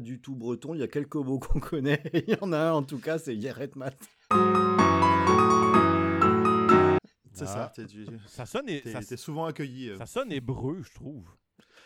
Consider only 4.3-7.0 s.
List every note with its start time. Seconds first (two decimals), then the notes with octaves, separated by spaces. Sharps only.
4.31 G#2 F#3 D#6
4.55 D#6
4.79 F#2 E3 C#6
5.02 B5
5.27 A2 F#3 C#6
5.38 D#6
5.50 C#6
5.62 C#6
5.74 F#2 E3 D#6
6.22 A2 F#3 E6
6.45 D#6
6.69 F#2 D#3 F#3 E6